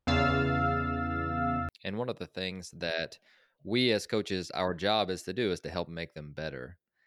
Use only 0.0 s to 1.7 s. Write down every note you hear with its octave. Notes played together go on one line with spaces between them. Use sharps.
E2 C#3 F5 E6 A6